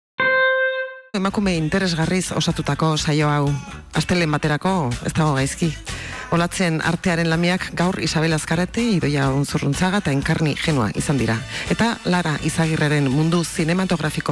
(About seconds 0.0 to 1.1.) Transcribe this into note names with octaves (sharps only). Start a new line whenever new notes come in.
C5